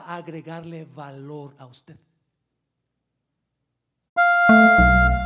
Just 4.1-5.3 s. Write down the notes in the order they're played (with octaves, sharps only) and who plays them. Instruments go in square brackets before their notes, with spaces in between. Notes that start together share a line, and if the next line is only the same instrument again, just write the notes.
[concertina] F5
[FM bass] A3
B1